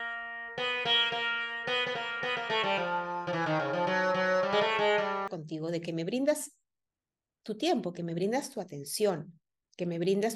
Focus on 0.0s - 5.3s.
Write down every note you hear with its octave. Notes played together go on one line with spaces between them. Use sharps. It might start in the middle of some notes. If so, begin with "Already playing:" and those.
Already playing: A#3
B3
A#3
A#3
B3
B3
A#3
B3
A#3
A3
G3
F3
F3
E3
D#3
C#3
F3
F#3
F#3
G3
G#3
A3
G#3
G3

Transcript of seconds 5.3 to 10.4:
contigo de que me brindas tu tiempo, que me brindas tu atención, que me brindas